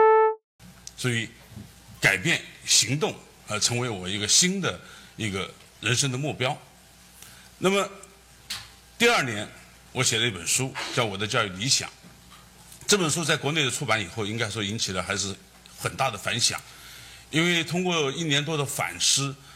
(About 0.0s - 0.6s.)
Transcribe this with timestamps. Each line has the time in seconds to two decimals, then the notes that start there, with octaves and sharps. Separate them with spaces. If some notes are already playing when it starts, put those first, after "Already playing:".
Already playing: A4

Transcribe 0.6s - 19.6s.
所以。改变行动，呃，成为我一个新的一个人生的目标。那么，第二年我写了一本书，叫《我的教育理想》。这本书在国内的出版以后，应该说引起了还是很大的反响。因为通过一年多的反思